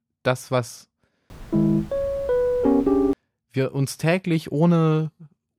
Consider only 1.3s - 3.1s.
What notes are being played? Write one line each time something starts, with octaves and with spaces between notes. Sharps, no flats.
D#3 G#3 E4
C#5
B4
B3 C#4 G4 A#4
C#4 D4 G4 G#4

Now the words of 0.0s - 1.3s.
das, was